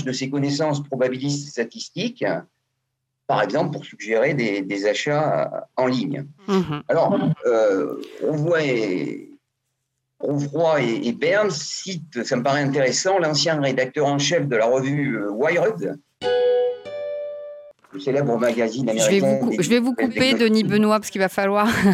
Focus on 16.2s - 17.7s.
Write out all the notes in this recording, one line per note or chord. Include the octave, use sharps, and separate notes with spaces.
G#4 B4 F#5
D5